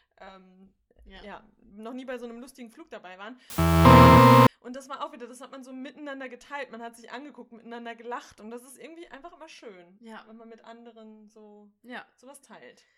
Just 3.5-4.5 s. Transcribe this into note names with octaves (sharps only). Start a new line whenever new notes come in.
E2
B2 A#3 C4
B2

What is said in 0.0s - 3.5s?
ähm, Ja. ja. noch nie bei so einem lustigen Flug dabei waren.